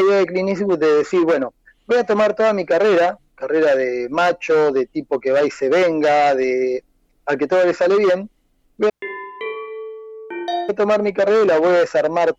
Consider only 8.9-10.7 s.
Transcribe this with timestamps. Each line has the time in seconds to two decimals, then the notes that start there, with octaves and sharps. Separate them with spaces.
9.02 G4
9.41 A4
10.30 F4
10.48 F5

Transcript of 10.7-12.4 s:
a tomar mi carrera y la voy a desarmar